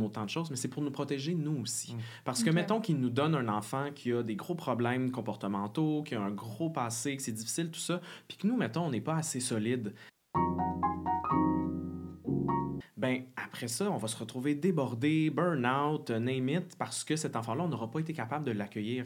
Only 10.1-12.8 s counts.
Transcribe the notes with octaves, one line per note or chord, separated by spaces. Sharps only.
F2 D#3 F#3 C4 D#4 A#5 C#6
F#5 A#5
G#5 C6
F#5 A#5
D#6
F2 D#3 F#3 C4 D#4 A#5 C#6
C#2 C#3 F#3 A#3
A#5 C#6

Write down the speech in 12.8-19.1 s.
ben après ça, on va se retrouver débordé, burn-out, name it, parce que cet enfant-là, on n'aura pas été capable de l'accueillir.